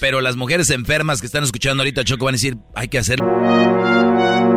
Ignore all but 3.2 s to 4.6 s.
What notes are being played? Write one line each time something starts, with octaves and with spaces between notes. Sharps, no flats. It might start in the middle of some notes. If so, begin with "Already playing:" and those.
Already playing: A#2 F#3
D#5
F5
F#5